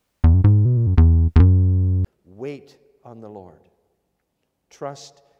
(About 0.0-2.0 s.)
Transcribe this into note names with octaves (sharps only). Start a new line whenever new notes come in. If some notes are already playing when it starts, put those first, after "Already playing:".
E2
F#2
G#2
B2
A#2
F#2
E2
E2
F#2